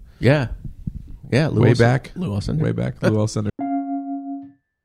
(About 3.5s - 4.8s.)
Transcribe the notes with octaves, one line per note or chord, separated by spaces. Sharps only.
C#4 F5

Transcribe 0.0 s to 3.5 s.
Yeah. Yeah. Lou way Alcindor- back, Lou Alcindor. way back, Lou Alcindor.